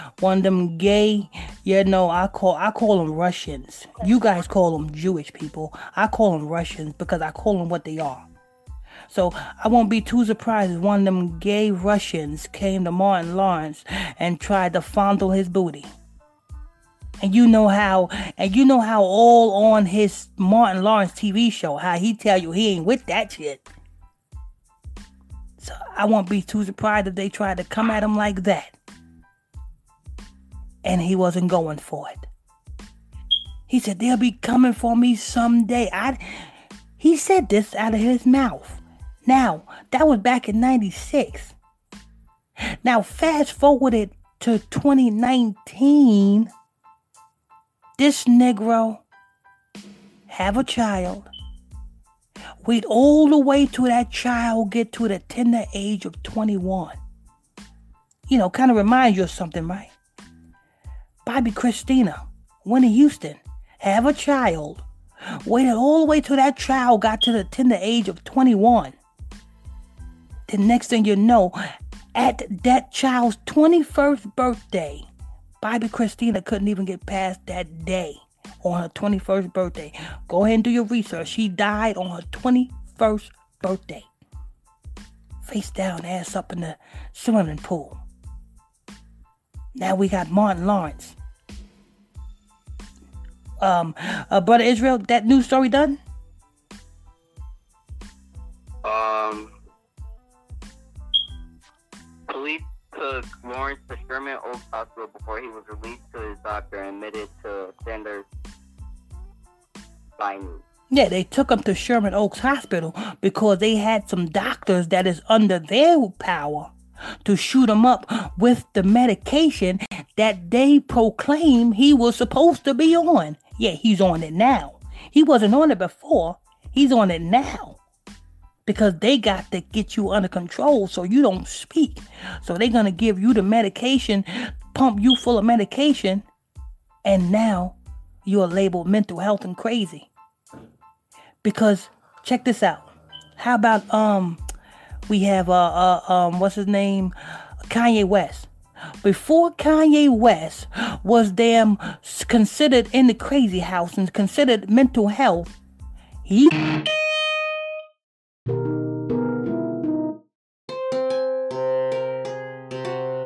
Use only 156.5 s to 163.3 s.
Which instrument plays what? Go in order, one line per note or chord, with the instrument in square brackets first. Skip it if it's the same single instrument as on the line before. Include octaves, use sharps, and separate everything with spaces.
[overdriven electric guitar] C#2 D#3
D#5
[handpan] B2 D#3 G4 A#4
D#4
D3 B3 G#4 A#4
G#3 E4 F4
D#4
[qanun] C5
C4
G#5
C3
A#4
G#4
C3
F#4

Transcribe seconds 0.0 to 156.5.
one of them gay, you know I call I call them Russians. You guys call them Jewish people. I call them Russians because I call them what they are. So I won't be too surprised if one of them gay Russians came to Martin Lawrence and tried to fondle his booty. And you know how, and you know how all on his Martin Lawrence TV show, how he tell you he ain't with that shit. So I won't be too surprised if they tried to come at him like that. And he wasn't going for it. He said they'll be coming for me someday. I he said this out of his mouth. Now, that was back in 96. Now fast forward it to 2019. This Negro have a child. Wait all the way till that child get to the tender age of 21. You know, kind of reminds you of something, right? Bobbi Kristina, Whitney Houston, have a child. Waited all the way till that child got to the tender age of 21. The next thing you know, at that child's 21st birthday, Bobbi Kristina couldn't even get past that day on her 21st birthday. Go ahead and do your research. She died on her 21st birthday. Face down, ass up in the swimming pool. Now we got Martin Lawrence. Um, uh, brother Israel, that news story done? Um, police took Lawrence to Sherman Oaks Hospital before he was released to his doctor and admitted to Sanders Yeah, they took him to Sherman Oaks Hospital because they had some doctors that is under their power to shoot him up with the medication that they proclaim he was supposed to be on. Yeah, he's on it now. He wasn't on it before. He's on it now. Because they got to get you under control so you don't speak. So they're going to give you the medication, pump you full of medication, and now you're labeled mental health and crazy. Because check this out. How about um we have uh, uh um what's his name? Kanye West. Before Kanye West was damn considered in the crazy house and considered mental health, he